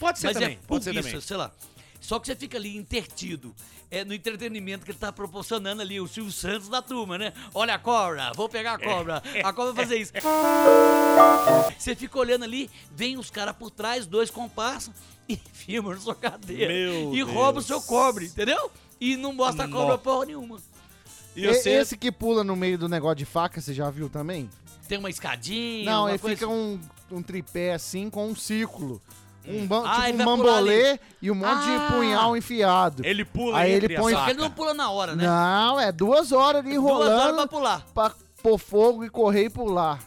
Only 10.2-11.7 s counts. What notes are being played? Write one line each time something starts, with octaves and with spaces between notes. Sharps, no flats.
D#4
D4 E4
A#4 C#5
E5 F#5 D6
C3 D#3 E5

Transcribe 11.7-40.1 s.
Você fica olhando ali, vem os caras por trás, dois comparsam, e filmam na sua cadeira. Meu e Deus. rouba o seu cobre, entendeu? E não mostra a cobra porra nenhuma. E E- você- Esse que pula no meio do negócio de faca, você já viu também? Tem uma escadinha, Não, ele coisa- fica um, um tripé assim com um círculo. Um ban- Ah, ele tipo um ali. e um monte Ah! de punhal enfiado. Ele pula Aí ele põe- Só que ele não pula na hora, né? Não, é duas horas ali Duas horas enrolando pra pular. pra pôr fogo e correr e pular.